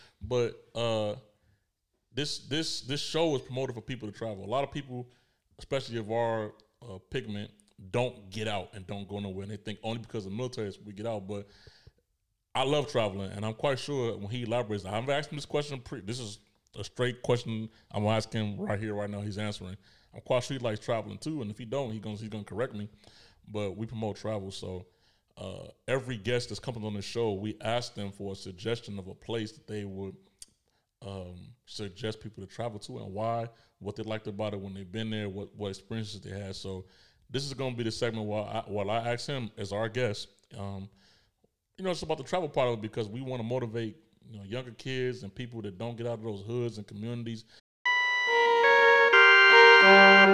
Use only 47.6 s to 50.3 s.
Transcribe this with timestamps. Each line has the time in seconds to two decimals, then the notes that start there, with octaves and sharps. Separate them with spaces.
47.86 B5
48.30 A#4
48.64 C#5
49.13 G4 C6 F6
49.52 A#4
49.85 G3